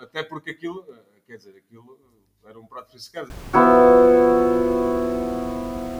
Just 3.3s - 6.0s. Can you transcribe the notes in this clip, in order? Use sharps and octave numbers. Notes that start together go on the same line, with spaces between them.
F3 B3 E4 F#4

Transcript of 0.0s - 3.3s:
Até porque aquilo, quer dizer, aquilo era um prato principal,